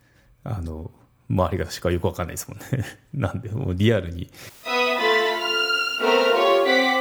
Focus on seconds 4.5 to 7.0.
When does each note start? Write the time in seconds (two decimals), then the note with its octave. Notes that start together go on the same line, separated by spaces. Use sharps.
4.66 B3 B4 E5 D#6
4.98 A3 F4 B5 A6 B6
5.39 F6
6.00 A3 B3 C4 A#4 F6
6.33 F4 G4 C#5
6.66 C4 F#5 D6 B6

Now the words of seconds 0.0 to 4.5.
あの周りがしかよく分かんないですもんね。なんでもうリアルに